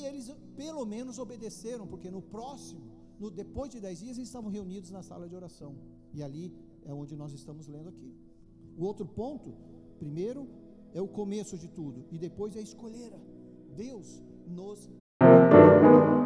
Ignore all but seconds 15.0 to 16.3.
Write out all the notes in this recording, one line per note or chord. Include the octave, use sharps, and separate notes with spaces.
C3 F3 A#3
G2 D#3 F#3 A3 D4
D#3 G#3 B3